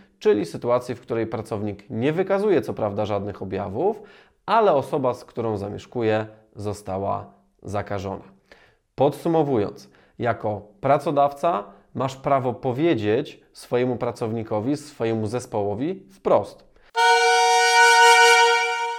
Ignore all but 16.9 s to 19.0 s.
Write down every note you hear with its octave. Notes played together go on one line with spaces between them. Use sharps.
A#4 F#5